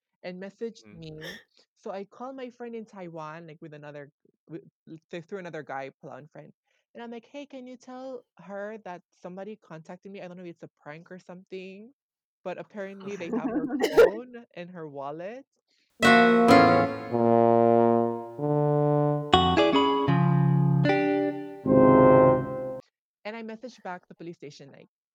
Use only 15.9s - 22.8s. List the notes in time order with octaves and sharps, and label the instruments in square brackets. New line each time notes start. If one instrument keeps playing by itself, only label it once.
[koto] F3 F#4 E5 [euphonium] A#3
[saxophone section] E2 B3 C#4 [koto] A2 F4
[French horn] A#2
D3
[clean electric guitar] F2 F#4
E4 G#4 D5
C#4 G#4 B5
C#3 F3
D4 G4
[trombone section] G#1 C#2 C3 C5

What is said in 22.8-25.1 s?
And I messaged back the police station, like,